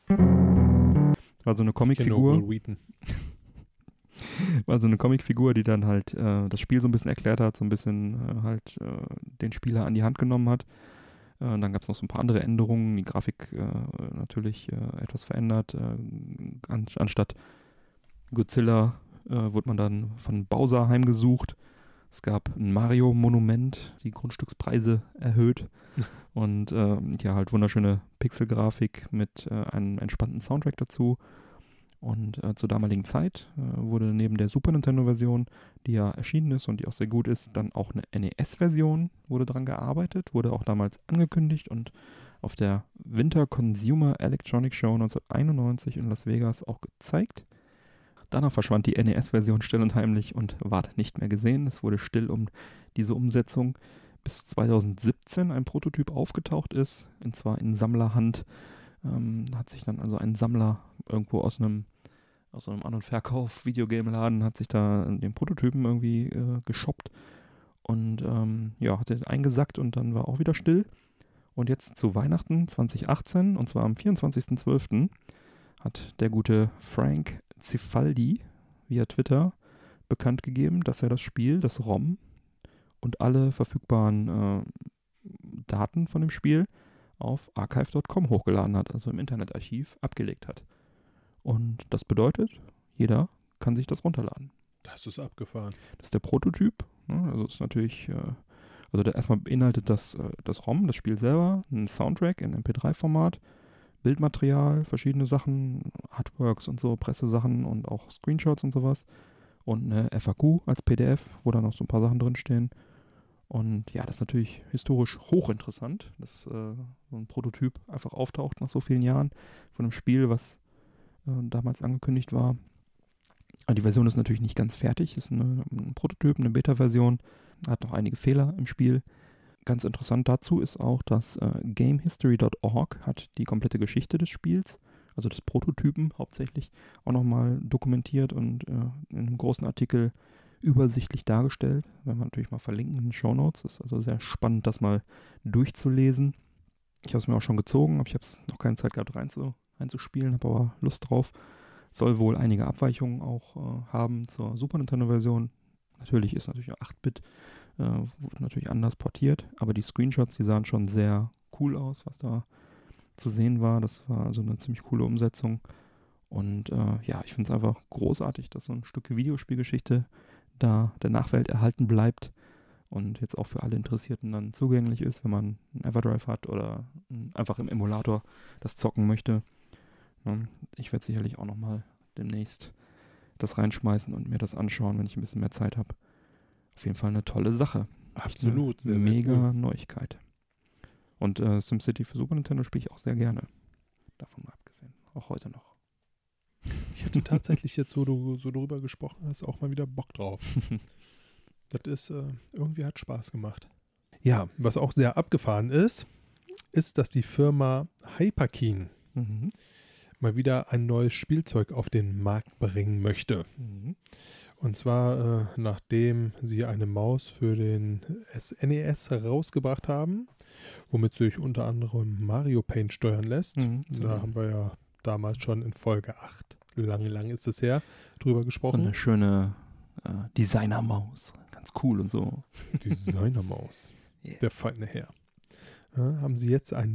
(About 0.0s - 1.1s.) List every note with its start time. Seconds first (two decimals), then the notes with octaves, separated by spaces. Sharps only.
0.10 G3
0.18 F2 C3 F#3
0.56 E2 B2
0.95 D3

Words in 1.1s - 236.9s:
War so eine Comicfigur war so eine Comicfigur, die dann halt äh, das Spiel so ein bisschen erklärt hat, so ein bisschen äh, halt äh, den Spieler an die Hand genommen hat. Äh, und dann gab es noch so ein paar andere Änderungen, die Grafik äh, natürlich äh, etwas verändert. Äh, an, anstatt Godzilla äh, wurde man dann von Bowser heimgesucht. Es gab ein Mario-Monument, die Grundstückspreise erhöht und äh, ja, halt wunderschöne Pixelgrafik mit äh, einem entspannten Soundtrack dazu. Und äh, zur damaligen Zeit äh, wurde neben der Super Nintendo-Version, die ja erschienen ist und die auch sehr gut ist, dann auch eine NES-Version wurde dran gearbeitet, wurde auch damals angekündigt und auf der Winter Consumer Electronic Show 1991 in Las Vegas auch gezeigt. Danach verschwand die NES-Version still und heimlich und ward nicht mehr gesehen. Es wurde still um diese Umsetzung, bis 2017 ein Prototyp aufgetaucht ist, und zwar in Sammlerhand. Ähm, hat sich dann also ein Sammler irgendwo aus einem aus einem An- und Verkauf-Videogame-Laden hat sich da den Prototypen irgendwie äh, geshoppt und ähm, ja, hat den eingesackt und dann war auch wieder still. Und jetzt zu Weihnachten 2018, und zwar am 24.12., hat der gute Frank Cifaldi via Twitter bekannt gegeben, dass er das Spiel, das ROM und alle verfügbaren äh, Daten von dem Spiel auf archive.com hochgeladen hat, also im Internetarchiv abgelegt hat. Und das bedeutet, jeder kann sich das runterladen. Das ist abgefahren. Das ist der Prototyp. Ne? Also ist natürlich äh, Also erstmal beinhaltet das, äh, das ROM, das Spiel selber, ein Soundtrack in MP3-Format, Bildmaterial, verschiedene Sachen, Artworks und so, Pressesachen und auch Screenshots und sowas. Und eine FAQ als PDF, wo da noch so ein paar Sachen drinstehen. Und ja, das ist natürlich historisch hochinteressant, dass äh, so ein Prototyp einfach auftaucht nach so vielen Jahren von einem Spiel, was äh, damals angekündigt war. Aber die Version ist natürlich nicht ganz fertig, ist eine, ein Prototyp, eine Beta-Version, hat noch einige Fehler im Spiel. Ganz interessant dazu ist auch, dass äh, gamehistory.org hat die komplette Geschichte des Spiels, also des Prototypen hauptsächlich, auch nochmal dokumentiert und äh, in einem großen Artikel übersichtlich dargestellt. Wenn wir natürlich mal verlinken in den Show Notes. Ist also sehr spannend, das mal durchzulesen. Ich habe es mir auch schon gezogen, aber ich habe es noch keine Zeit gehabt reinzu, reinzuspielen, habe aber Lust drauf. Soll wohl einige Abweichungen auch äh, haben zur Super Nintendo-Version. Natürlich ist natürlich 8-Bit, äh, wurde natürlich anders portiert, aber die Screenshots, die sahen schon sehr cool aus, was da zu sehen war. Das war also eine ziemlich coole Umsetzung. Und äh, ja, ich finde es einfach großartig, dass so ein Stück Videospielgeschichte da der Nachwelt erhalten bleibt und jetzt auch für alle Interessierten dann zugänglich ist, wenn man einen Everdrive hat oder einfach im Emulator das zocken möchte. Ich werde sicherlich auch nochmal demnächst das reinschmeißen und mir das anschauen, wenn ich ein bisschen mehr Zeit habe. Auf jeden Fall eine tolle Sache. Absolut. Sehr, sehr mega cool. Neuigkeit. Und äh, SimCity für Super Nintendo spiele ich auch sehr gerne. Davon mal abgesehen. Auch heute noch. Ich hatte tatsächlich jetzt, wo du so drüber gesprochen hast, auch mal wieder Bock drauf. das ist, äh, irgendwie hat Spaß gemacht. Ja, was auch sehr abgefahren ist, ist, dass die Firma Hyperkeen mhm. Mal wieder ein neues Spielzeug auf den Markt bringen möchte. Mhm. Und zwar, äh, nachdem sie eine Maus für den SNES herausgebracht haben, womit sich unter anderem Mario Paint steuern lässt. Mhm. Da haben wir ja damals schon in Folge 8, lange, lange ist es her, drüber gesprochen. So eine schöne äh, Designermaus. Ganz cool und so. Designermaus. yeah. Der feine Herr. Ja, haben sie jetzt ein